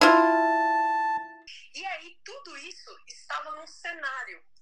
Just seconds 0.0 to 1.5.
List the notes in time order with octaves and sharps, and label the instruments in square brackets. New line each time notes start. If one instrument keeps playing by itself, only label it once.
[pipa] E4 F4 [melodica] A5